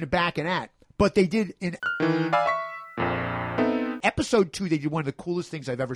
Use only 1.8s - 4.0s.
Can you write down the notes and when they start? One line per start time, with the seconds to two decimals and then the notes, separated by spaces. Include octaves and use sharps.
1.83 F6 F#6
2.00 D#3 E3
2.33 D5 F5 G#5 B5 E6
2.46 E5 C#6 B6
2.97 A#1 F2 A#2
3.58 B3 C4 D#4 A4 E5